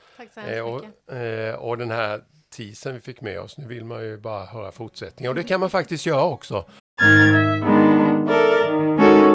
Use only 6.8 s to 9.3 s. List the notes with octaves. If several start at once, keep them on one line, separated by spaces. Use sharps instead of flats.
G#2 D#3 F6 G#6 A6
E5
D#3 G#3 B3 D4
A4 A#4 D5 E5
D#3
G#3 C#4 D#4 F#4 A4 A#4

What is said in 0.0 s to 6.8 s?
Tack så hemskt eh, mycket. Och, eh, och den här teasern vi fick med oss. Nu vill man ju bara höra fortsättningen och det kan man faktiskt göra också.